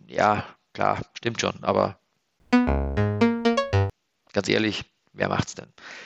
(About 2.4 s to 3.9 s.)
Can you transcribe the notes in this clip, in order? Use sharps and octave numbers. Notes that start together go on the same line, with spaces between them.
B3
C#2
G#2
A#3
A#3
C#5
G2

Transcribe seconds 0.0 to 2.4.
Ja, klar, stimmt schon, aber